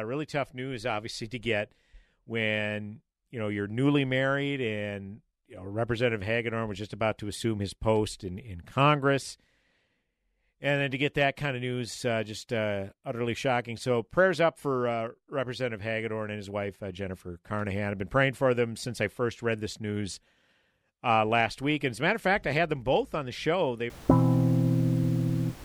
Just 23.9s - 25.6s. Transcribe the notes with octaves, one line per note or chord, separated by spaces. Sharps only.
B2 E3 C4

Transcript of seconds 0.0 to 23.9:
really tough news, obviously, to get when you know you're newly married and you know, Representative Hagedorn was just about to assume his post in, in Congress. And then to get that kind of news, uh, just uh, utterly shocking. So prayers up for uh, Representative Hagedorn and his wife, uh, Jennifer Carnahan. I've been praying for them since I first read this news uh, last week. And as a matter of fact, I had them both on the show. They